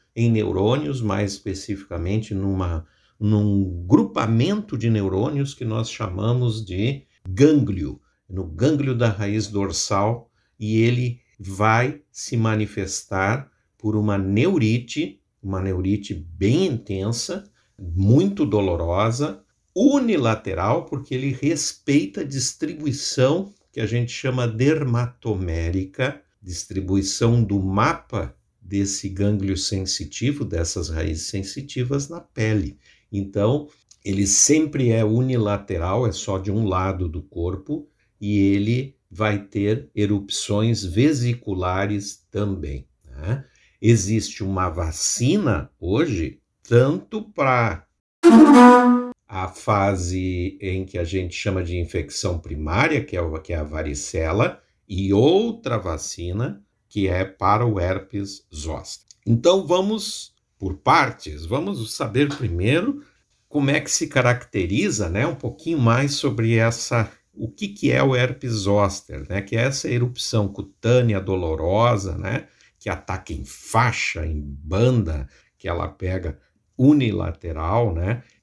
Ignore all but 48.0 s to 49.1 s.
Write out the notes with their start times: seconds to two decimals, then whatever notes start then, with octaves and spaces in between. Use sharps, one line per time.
48.24 F4
48.31 A#3
48.38 D#4
48.45 D4
48.52 B3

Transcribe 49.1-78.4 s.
a fase em que a gente chama de infecção primária, que é, que é a varicela, e outra vacina que é para o herpes zoster. Então vamos por partes, vamos saber primeiro como é que se caracteriza, né, um pouquinho mais sobre essa o que, que é o herpes zoster, né? Que é essa erupção cutânea dolorosa, né? Que ataca em faixa, em banda, que ela pega unilateral, né?